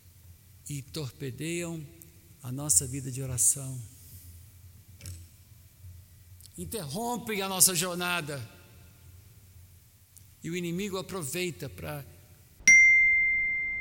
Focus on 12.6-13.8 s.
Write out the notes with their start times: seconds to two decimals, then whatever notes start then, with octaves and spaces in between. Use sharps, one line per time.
12.68 C7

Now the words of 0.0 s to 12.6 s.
e torpedeiam a nossa vida de oração interrompem a nossa jornada. E o inimigo aproveita para